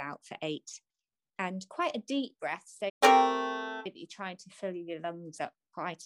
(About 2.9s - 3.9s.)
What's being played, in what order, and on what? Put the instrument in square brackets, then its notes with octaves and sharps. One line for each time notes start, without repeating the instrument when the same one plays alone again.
[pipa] A3 C4 G4 A#4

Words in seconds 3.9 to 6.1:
that you're trying to fill your lungs up quite